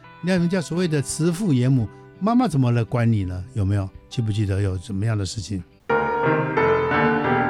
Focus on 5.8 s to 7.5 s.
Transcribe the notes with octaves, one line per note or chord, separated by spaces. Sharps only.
D2 A#4
C3 D#3
F1 A4
D#2 D3
E1 G4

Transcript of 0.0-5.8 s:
那人家所谓的慈父严母，妈妈怎么来管你呢？有没有记不记得有什么样的事情